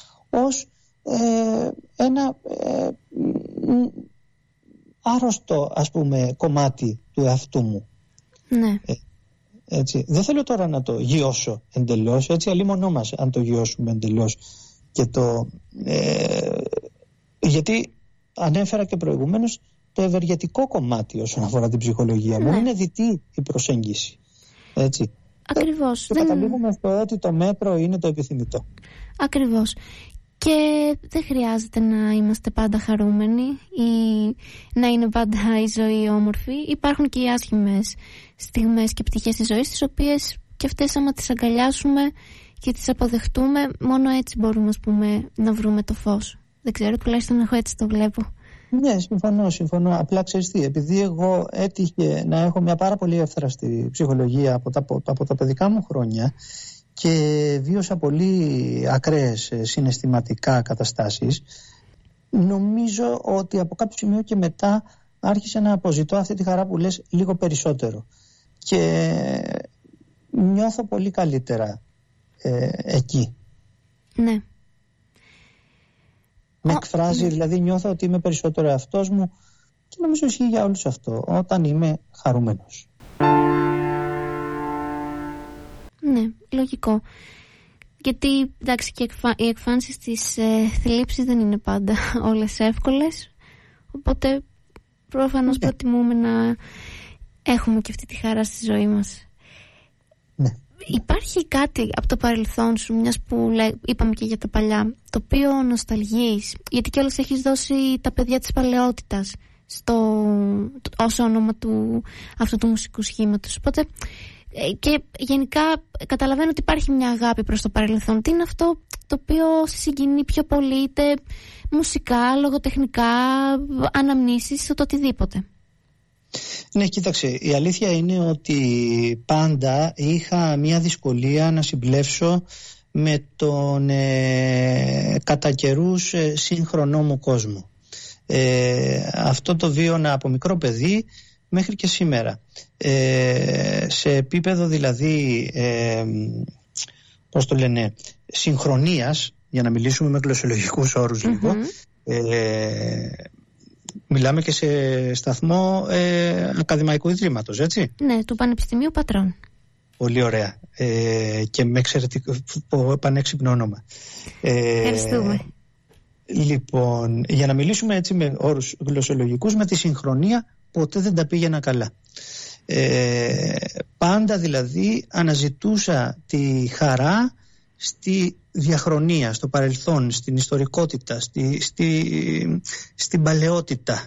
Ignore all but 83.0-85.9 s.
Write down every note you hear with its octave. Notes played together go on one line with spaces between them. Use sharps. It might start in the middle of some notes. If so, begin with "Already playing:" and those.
D3 F4 A5